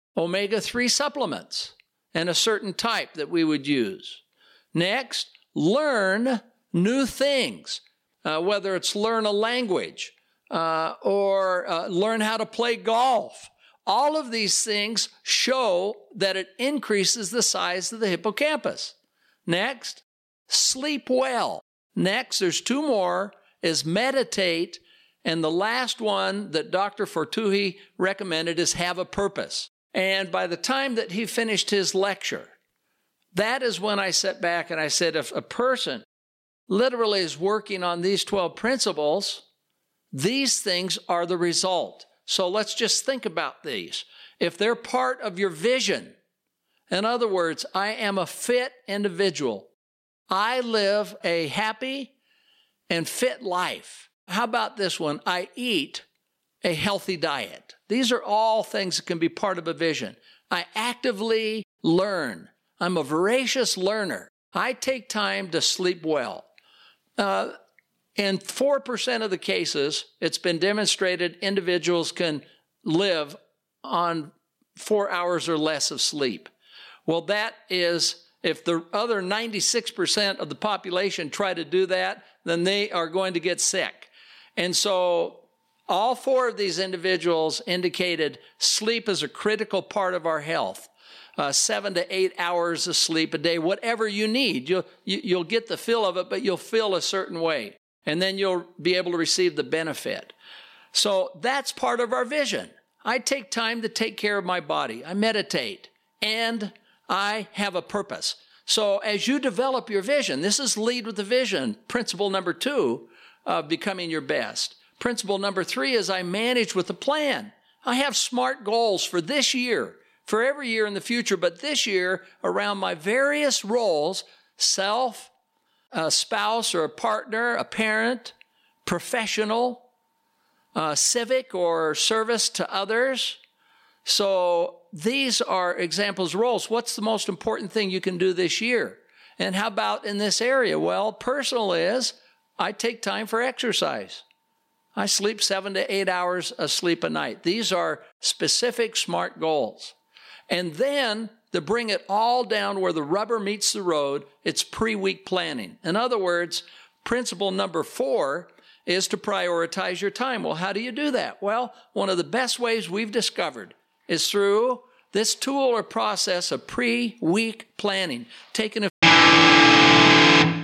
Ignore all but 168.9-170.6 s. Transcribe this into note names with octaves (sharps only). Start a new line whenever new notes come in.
D3 E3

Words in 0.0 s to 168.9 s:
omega 3 supplements and a certain type that we would use. Next, learn new things, uh, whether it's learn a language uh, or uh, learn how to play golf. All of these things show that it increases the size of the hippocampus. Next, sleep well. Next, there's two more is meditate and the last one that Dr. Fotuhi recommended is have a purpose. And by the time that he finished his lecture, that is when I sat back and I said, if a person literally is working on these 12 principles, these things are the result. So let's just think about these. If they're part of your vision, in other words, I am a fit individual. I live a happy and fit life. How about this one? I eat a healthy diet. These are all things that can be part of a vision. I actively learn. I'm a voracious learner. I take time to sleep well. Uh, in 4% of the cases, it's been demonstrated individuals can live on four hours or less of sleep. Well, that is, if the other 96% of the population try to do that, then they are going to get sick. And so all four of these individuals indicated sleep is a critical part of our health. Uh, seven to eight hours of sleep a day, whatever you need. You'll, you, will you will get the feel of it, but you'll feel a certain way. And then you'll be able to receive the benefit. So that's part of our vision. I take time to take care of my body. I meditate and I have a purpose. So as you develop your vision, this is lead with the vision, principle number two of becoming your best. Principle number three is I manage with a plan. I have smart goals for this year, for every year in the future, but this year around my various roles, self, a spouse or a partner, a parent, professional, uh, civic or service to others. So these are examples roles. What's the most important thing you can do this year? And how about in this area? Well, personal is I take time for exercise. I sleep seven to eight hours of sleep a night. These are specific smart goals. And then to bring it all down where the rubber meets the road, it's pre week planning. In other words, principle number four is to prioritize your time. Well, how do you do that? Well, one of the best ways we've discovered is through this tool or process of pre week planning, taking a